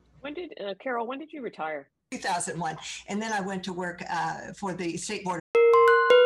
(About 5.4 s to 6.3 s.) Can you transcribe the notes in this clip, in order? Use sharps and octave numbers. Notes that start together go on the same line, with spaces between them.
A#4
C6
F#6
B4